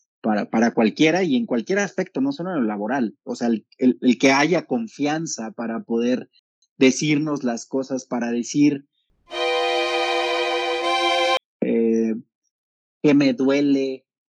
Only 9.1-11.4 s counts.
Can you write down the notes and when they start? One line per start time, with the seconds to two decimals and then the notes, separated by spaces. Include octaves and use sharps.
9.32 F4 B4 D#5 G5
10.81 F4 C5 G5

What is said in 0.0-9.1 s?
para, para cualquiera y en cualquier aspecto, no solo en lo laboral. O sea, el, el que haya confianza para poder decirnos las cosas, para decir,